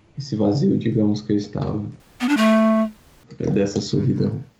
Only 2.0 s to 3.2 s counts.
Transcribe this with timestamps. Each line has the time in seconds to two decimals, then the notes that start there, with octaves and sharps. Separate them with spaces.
2.21 B3
2.29 D4
2.37 A3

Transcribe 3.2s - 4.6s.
é, dessa solidão.